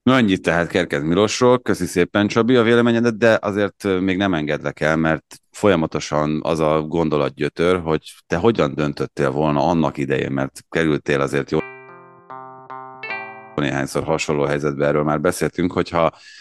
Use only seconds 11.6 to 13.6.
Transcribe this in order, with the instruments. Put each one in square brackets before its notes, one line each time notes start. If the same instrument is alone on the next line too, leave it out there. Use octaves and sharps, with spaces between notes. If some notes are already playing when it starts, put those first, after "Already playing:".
Already playing: [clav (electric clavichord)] C3 G4
F3
C3
C3
A4
A2 G4